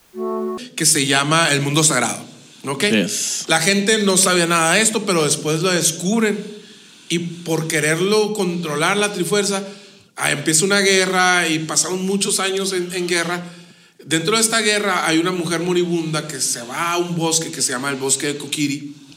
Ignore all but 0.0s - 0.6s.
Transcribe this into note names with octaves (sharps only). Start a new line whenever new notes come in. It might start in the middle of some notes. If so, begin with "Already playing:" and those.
A3 F#4